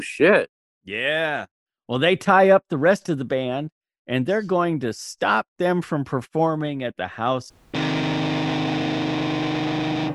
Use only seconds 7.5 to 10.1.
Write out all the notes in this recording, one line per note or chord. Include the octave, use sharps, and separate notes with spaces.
C3 D#3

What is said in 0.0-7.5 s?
shit. Yeah. Well, they tie up the rest of the band and they're going to stop them from performing at the House